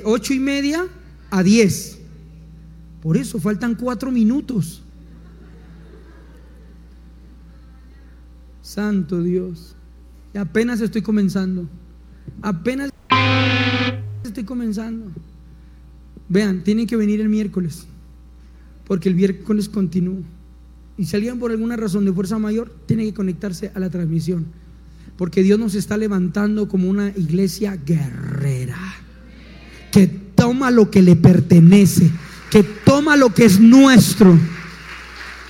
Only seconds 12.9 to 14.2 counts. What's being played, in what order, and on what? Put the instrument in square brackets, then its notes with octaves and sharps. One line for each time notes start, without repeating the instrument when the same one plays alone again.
[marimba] G#2 [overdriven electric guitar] B3 C4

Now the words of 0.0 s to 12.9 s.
8 y media a 10. Por eso faltan 4 minutos. Santo Dios. Y apenas estoy comenzando. Apenas